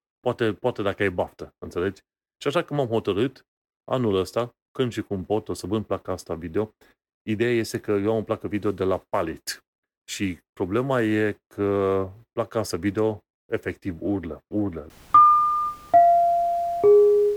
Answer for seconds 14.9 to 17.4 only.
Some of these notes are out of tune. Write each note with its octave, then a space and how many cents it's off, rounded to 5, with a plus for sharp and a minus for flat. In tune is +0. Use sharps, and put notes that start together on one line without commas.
D6 +45
F5 -20
G#4 -10